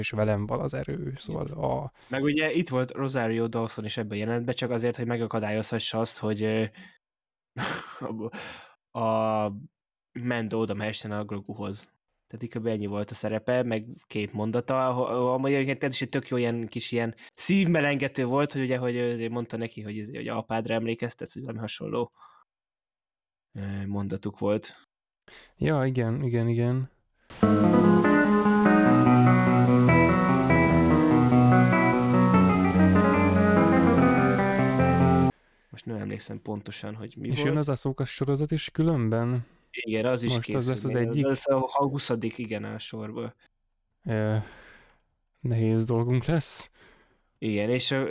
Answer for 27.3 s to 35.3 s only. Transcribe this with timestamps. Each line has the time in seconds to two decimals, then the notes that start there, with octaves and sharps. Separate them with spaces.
27.43 G#2 A3
27.64 F3
27.73 B3
27.84 G#3
28.04 G#3 D4
28.25 G#3
28.45 G#3
28.65 F#3 D#4
28.86 B2
29.06 B2
29.27 F#3
29.47 B2
29.68 B2
29.88 E2 E4
30.09 F#3
30.29 C3
30.50 E2 E4
30.70 E2
30.91 D#3
31.11 B2
31.32 B2
31.52 F#3
31.72 B2 E4
31.93 B2
32.14 F#3
32.34 F#2 A4
32.49 G#4
32.54 F#2
32.64 G4
32.74 F#2 D#4
32.95 G#3 D4
33.04 C#4
33.14 F#2 D4
33.36 G#3
33.56 E3 C4
33.72 C4
33.77 F2
33.87 A#3
33.97 C3 C4
34.02 B3
34.18 G3
34.39 G3
34.59 C3
34.79 F2 C4
35.00 C3